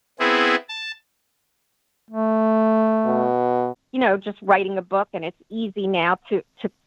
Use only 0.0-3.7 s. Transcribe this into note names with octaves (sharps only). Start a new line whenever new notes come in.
B3 C4 E4 G#4
A5
A3
B2